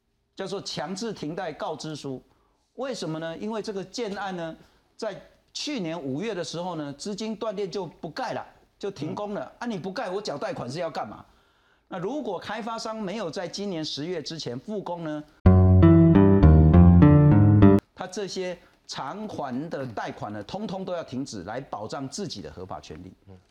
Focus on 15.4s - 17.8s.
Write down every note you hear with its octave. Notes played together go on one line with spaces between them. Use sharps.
F#2
E3
G2
D#2
F2
D3
G#2
G2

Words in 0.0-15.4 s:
叫做强制停贷告知书。为什么呢？因为这个建案呢，在去年五月的时候呢，资金断裂就不盖了，就停工了。啊，你不盖，我缴贷款是要干嘛？那如果开发商没有在今年十月之前复工呢？